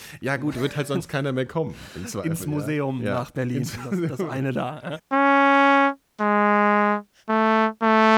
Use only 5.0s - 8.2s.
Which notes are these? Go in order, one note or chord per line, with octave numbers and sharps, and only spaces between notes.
C#4
G#3
A3
A3